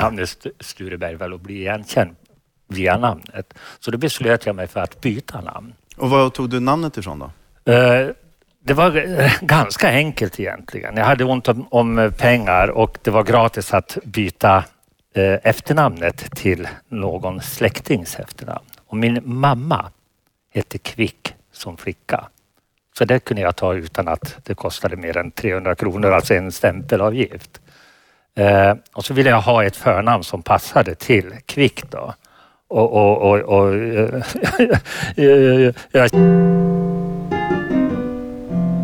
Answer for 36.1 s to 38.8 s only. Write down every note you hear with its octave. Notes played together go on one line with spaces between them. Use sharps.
D3 F3 G4 B4
F4 G#4
D4 F4
C4 D#4
B3 D4
C3 F3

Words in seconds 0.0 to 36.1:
namnet Sture Bergvall och bli igenkänd via namnet. Så då beslöt jag mig för att byta namn. Och var tog du namnet ifrån då? Uh, det var ganska enkelt egentligen. Jag hade ont om, om pengar och det var gratis att byta uh, efternamnet till någon släktings efternamn. Och min mamma hette Kvick som flicka. Så det kunde jag ta utan att det kostade mer än 300 kronor, alltså en stämpelavgift. Eh, och så ville jag ha ett förnamn som passade till Kvick då. Och, och, och, och jag